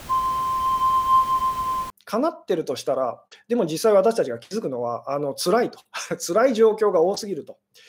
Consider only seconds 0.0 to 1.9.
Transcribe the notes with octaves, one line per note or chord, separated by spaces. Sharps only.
C6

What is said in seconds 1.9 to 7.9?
叶ってるとしたら、でも実際私たちが気づくのは、あの辛いと。辛い状況が多すぎると。